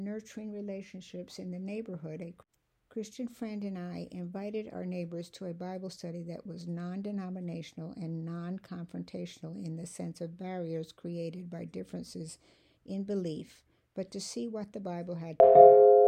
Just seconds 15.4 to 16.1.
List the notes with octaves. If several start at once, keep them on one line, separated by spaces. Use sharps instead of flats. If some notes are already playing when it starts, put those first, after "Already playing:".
Already playing: G#4 C5 E5 F5
G#4 C5 F5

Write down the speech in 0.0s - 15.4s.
nurturing relationships in the neighborhood, a Christian friend and I invited our neighbors to a Bible study that was non denominational and non confrontational in the sense of barriers created by differences in belief, but to see what the Bible had